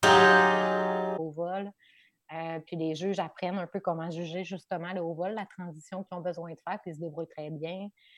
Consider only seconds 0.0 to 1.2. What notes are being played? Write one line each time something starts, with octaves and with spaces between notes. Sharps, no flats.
F#3 D#4 F4 G4 G#4